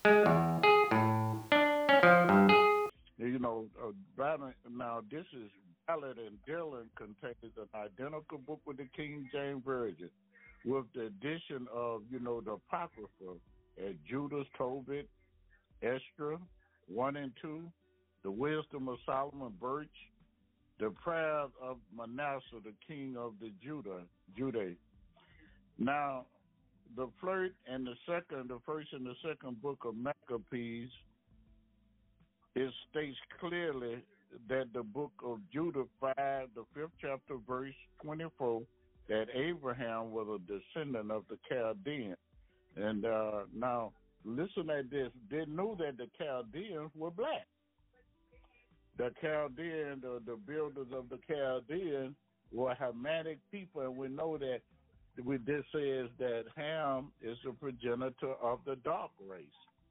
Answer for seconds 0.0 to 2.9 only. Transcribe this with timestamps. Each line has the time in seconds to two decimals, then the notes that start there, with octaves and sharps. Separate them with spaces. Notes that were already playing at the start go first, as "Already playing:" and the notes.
0.05 G#3
0.26 E2
0.63 G#4
0.91 A2
1.52 D4
1.89 C#4
2.03 F3
2.29 G2
2.49 G#4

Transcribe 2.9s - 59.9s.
You know, uh, now this is Ballad and Dylan contains an identical book with the King James Version, with the addition of you know the Apocrypha, uh, Judith, Tobit, Esther, one and two, the Wisdom of Solomon, Baruch, the prayers of Manasseh, the king of the Judah, Judah. Now, the flirt and the second, the first and the second book of Maccabees, it states clearly that the book of Judah 5, the fifth chapter, verse 24, that Abraham was a descendant of the Chaldeans. And uh, now, listen at this. They knew that the Chaldeans were black the Chaldeans, the, the builders of the Chaldean were Hamitic people, and we know that we this says that Ham is the progenitor of the dark race.